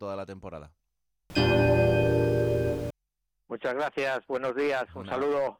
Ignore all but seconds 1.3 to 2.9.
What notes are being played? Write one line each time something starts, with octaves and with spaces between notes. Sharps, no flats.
E2 A#2 G3 D4 G6 D#7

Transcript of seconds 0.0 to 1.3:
toda la temporada.